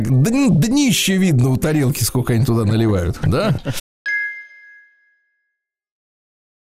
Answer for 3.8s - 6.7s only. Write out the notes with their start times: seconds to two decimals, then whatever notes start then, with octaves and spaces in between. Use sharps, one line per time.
4.06 G#6 C7